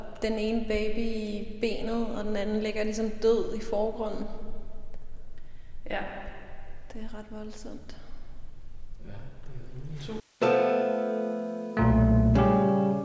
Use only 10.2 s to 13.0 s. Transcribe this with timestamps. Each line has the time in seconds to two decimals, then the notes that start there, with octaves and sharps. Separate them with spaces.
10.42 F3 A3 B3
11.77 B1 A#2 A3
12.35 C#3 G3 G4